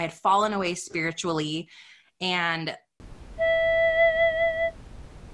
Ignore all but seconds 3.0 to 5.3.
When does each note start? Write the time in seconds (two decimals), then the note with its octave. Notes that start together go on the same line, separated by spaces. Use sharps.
3.38 E5